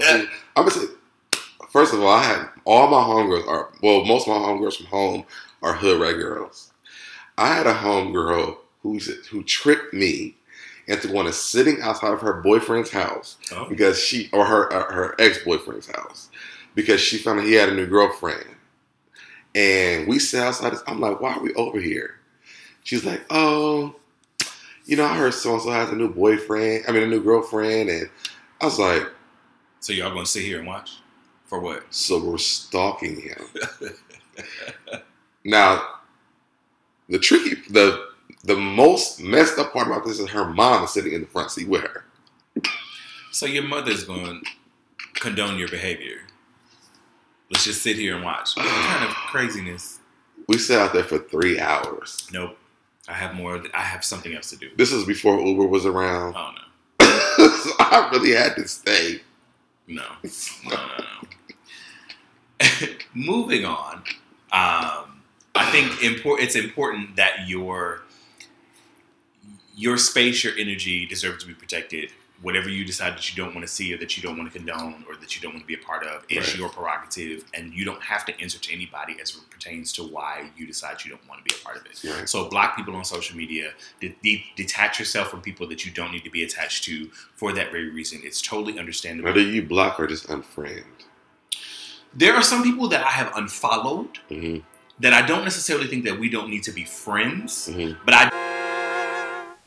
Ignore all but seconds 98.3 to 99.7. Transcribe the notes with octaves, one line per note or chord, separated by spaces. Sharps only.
F#3 F4 G4 A#4 C5 G#5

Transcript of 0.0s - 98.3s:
Who- I'm gonna say, first of all, I had all my homegirls are well, most of my homegirls from home are hood rat girls. I had a homegirl who who tricked me into going to go and sitting outside of her boyfriend's house Oh, because she or her uh, her ex boyfriend's house because she found out he had a new girlfriend, and we sat outside. I'm like, why are we over here? She's like, oh, you know, I heard so and so has a new boyfriend. I mean, a new girlfriend, and I was like, so y'all going to sit here and watch for what? so we're stalking him. now, the tricky, the the most messed up part about this is her mom is sitting in the front seat with her. So your mother's going to condone your behavior. Let's just sit here and watch. What kind of craziness? We sat out there for three hours. Nope. I have more. I have something else to do. This was before Uber was around. Oh no. so I really had to stay. No, no, no, no. Moving on, um, I think import, it's important that your your space, your energy deserves to be protected. Whatever you decide that you don't want to see or that you don't want to condone or that you don't want to be a part of is Right. your prerogative, and you don't have to answer to anybody as it pertains to why you decide you don't want to be a part of it. Right. So block people on social media. De- de- detach yourself from people that you don't need to be attached to for that very reason. It's totally understandable. Whether you block or just unfriend. There are some people that I have unfollowed hmm that I don't necessarily think that we don't need to be friends, hmm but I